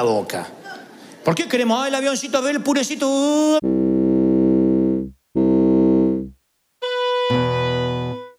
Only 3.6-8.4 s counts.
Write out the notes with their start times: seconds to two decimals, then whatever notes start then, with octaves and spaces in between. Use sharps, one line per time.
3.63 C2
5.36 C2
6.83 B4
7.30 E2 B2